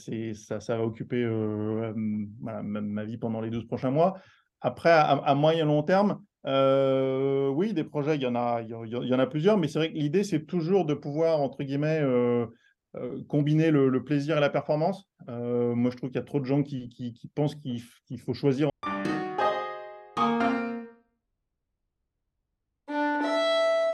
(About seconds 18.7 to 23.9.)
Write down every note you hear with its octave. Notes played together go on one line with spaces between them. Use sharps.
G2 D6
D#3 F#4
G#4 C5 D#5
A#3 G#5 C#6 D#6
C4 F4 F6
D4
E5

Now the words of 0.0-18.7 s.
ça, ça va occuper euh, ma, vie pendant les 12 prochains mois. Après, à, moyen long terme, euh, oui, des projets, il y en a, il y, en a plusieurs, mais c'est vrai que l'idée c'est toujours de pouvoir entre guillemets euh, combiner le, plaisir et la performance. moi, je trouve qu'il y a trop de gens qui, qui, pensent qu'il faut choisir